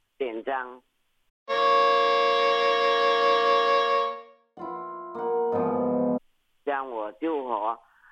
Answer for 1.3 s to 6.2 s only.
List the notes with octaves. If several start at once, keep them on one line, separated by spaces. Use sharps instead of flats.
A#3 C#5
E4 F4 F#5
A#3 F#5
G#2 B2 E3 F3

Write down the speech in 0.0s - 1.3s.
典章